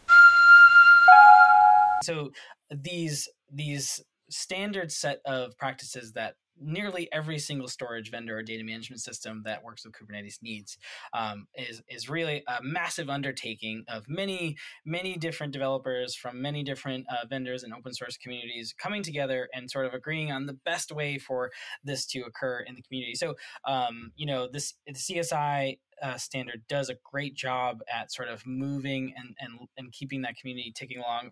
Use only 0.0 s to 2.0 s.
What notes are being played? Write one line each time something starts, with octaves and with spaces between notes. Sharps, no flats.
F6
F#5 G#5